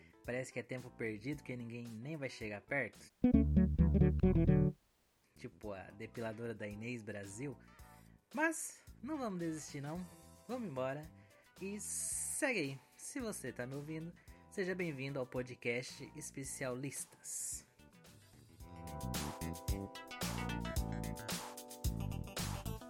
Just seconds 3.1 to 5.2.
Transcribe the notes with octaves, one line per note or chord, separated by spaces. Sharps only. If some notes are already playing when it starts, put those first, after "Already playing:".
B3
D2 A3 C#4
F#3 A3
D2 E3 G3
G3
D3 F#3
E1 F#3
E3
D3 F#3